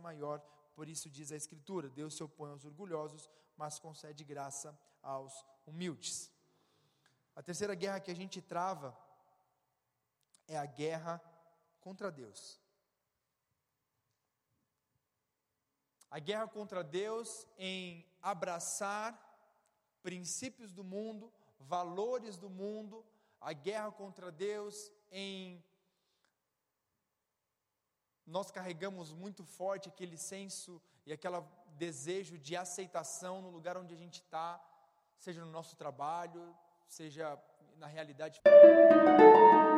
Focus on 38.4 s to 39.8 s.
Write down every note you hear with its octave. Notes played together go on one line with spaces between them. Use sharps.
D5
E4
D#4
F#5
A4
A#5
D#4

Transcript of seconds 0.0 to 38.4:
maior, por isso diz a Escritura: Deus se opõe aos orgulhosos, mas concede graça aos humildes. A terceira guerra que a gente trava é a guerra contra Deus. A guerra contra Deus em abraçar princípios do mundo, valores do mundo, a guerra contra Deus em nós carregamos muito forte aquele senso e aquele desejo de aceitação no lugar onde a gente está, seja no nosso trabalho, seja na realidade